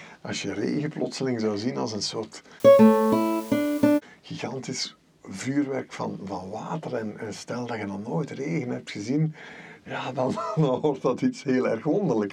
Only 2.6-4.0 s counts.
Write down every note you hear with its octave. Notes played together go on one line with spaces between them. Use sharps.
C#5
A3
E4
D4
D4